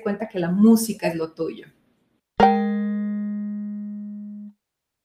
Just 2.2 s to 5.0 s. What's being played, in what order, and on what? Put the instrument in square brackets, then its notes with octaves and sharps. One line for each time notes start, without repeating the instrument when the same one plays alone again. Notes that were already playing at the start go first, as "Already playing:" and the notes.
[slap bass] G#3 [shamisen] A#4 G5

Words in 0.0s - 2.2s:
cuenta que la música es lo tuyo?